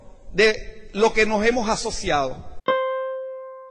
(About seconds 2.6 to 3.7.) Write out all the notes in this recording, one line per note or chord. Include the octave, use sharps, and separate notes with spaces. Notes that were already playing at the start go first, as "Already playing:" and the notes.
C5